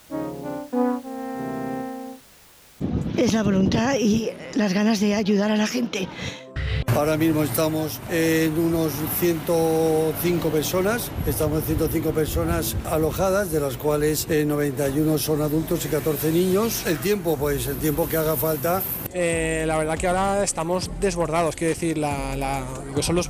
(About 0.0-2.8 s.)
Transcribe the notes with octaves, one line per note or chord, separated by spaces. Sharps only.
D#2 C#3 F3 C#4 D#4
C4 D4
B3 C#4
A#3 C4
D2 C3 E3 A3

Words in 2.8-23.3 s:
es la voluntad y las ganas de ayudar a la gente. Ahora mismo estamos en unos 105 personas, estamos en 105 personas alojadas, de las cuales 91 son adultos y 14 niños. El tiempo, pues el tiempo que haga falta. Eh, la verdad que ahora estamos desbordados, quiero decir, la, la, lo que son los